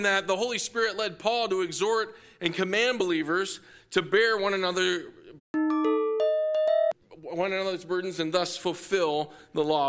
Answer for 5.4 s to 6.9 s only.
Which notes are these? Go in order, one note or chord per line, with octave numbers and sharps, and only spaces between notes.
D#4
D6
A4
D#5
D#5
E5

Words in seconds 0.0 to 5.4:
that the Holy Spirit led Paul to exhort and command believers to bear one another